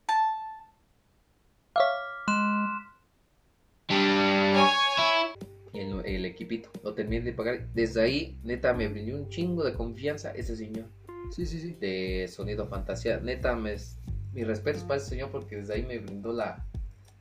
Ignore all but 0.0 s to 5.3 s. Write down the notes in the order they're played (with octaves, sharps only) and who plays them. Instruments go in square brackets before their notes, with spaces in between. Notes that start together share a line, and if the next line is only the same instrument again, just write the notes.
[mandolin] A5
[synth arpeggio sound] C#5 E5 F5 [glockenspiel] D6 F6 B6
[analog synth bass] G#3 [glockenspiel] C6 F#6 E7
[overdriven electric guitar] G3 D4
[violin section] C#5 G#5 C#6
[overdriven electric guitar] E4